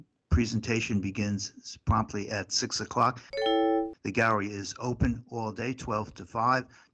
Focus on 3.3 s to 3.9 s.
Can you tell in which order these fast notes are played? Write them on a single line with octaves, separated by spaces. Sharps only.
C#5 A4 G5 E4